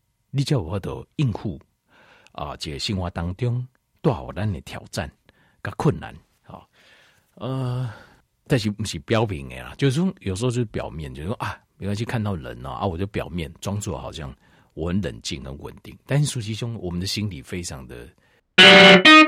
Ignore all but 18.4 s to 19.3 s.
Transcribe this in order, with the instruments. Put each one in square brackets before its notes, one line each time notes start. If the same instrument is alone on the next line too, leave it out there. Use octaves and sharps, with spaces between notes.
[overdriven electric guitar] F#3 G3
D#4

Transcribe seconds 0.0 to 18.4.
你才有法度应付啊，这生活当中。多少咱的挑战，跟困难，好，呃，但是不是标明的啦，就是说有时候是表面，就是说啊，没关系，看到人哦啊，我就表面装作好像我很冷静、很稳定，但是实际上我们的心里非常的